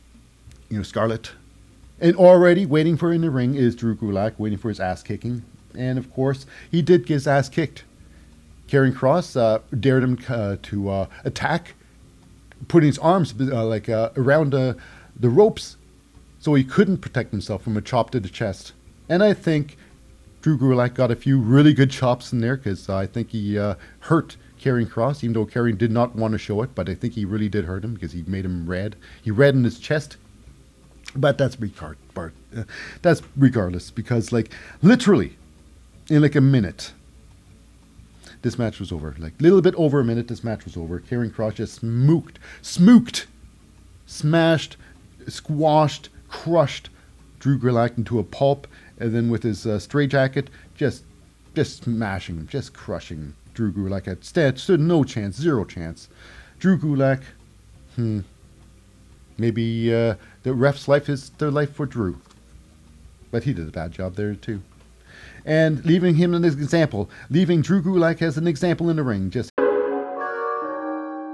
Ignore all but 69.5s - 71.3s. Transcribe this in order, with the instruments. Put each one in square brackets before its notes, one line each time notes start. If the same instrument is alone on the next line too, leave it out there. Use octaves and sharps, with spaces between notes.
[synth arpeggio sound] C#4 G#4 B4
[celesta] C#5 F#5
[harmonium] F#4 A#4 D5 [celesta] C#6 G#6
[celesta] D#4 C#5 [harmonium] G5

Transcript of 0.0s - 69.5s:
you know, Scarlett. And already waiting for in the ring is Drew Gulak, waiting for his ass kicking. And of course, he did get his ass kicked. Karrion Cross uh, dared him uh, to uh, attack, putting his arms like around the ropes so he couldn't protect himself from a chop to the chest. And I think Drew Gulak got a few really good chops in there because I think he uh, hurt Karrion Kross, even though Karrion did not want to show it. But I think he really did hurt him because he made him red. He red in his chest. But that's regard, Bart. Uh, that's regardless because, like, literally, in like a minute, this match was over. Like, a little bit over a minute, this match was over. Karrion Kross just smooked, smooked, smashed, squashed, crushed Drew Gulak into a pulp and then with his uh, jacket, just just smashing him, just crushing Drew Gulak at stat stood no chance, zero chance. Drew Gulak, hmm, maybe uh, the ref's life is their life for Drew, but he did a bad job there too. And leaving him an example, leaving Drew Gulak as an example in the ring, just